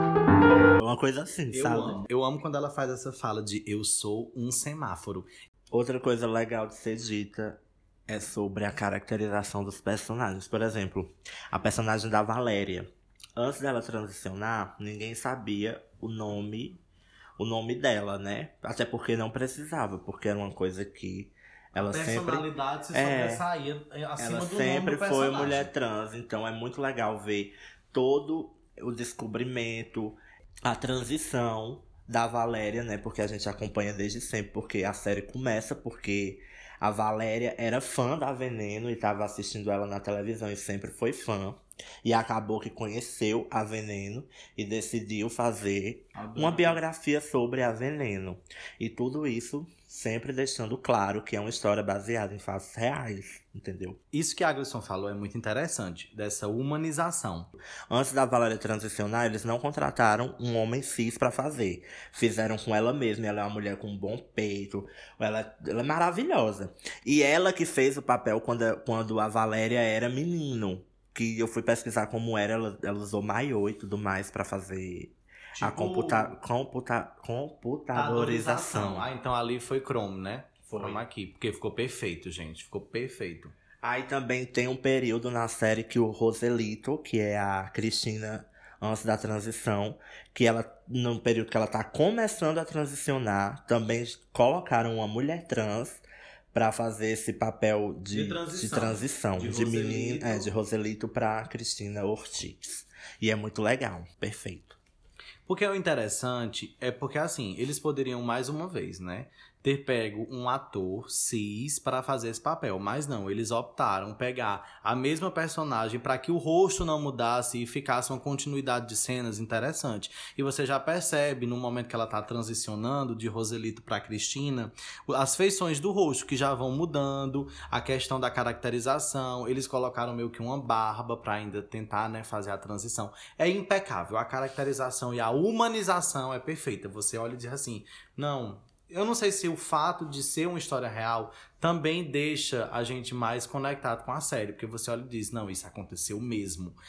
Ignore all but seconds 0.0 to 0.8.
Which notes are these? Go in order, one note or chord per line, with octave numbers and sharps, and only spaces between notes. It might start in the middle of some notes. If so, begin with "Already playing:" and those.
Already playing: E3 G4
G#4
G2
A#4
B4
A#4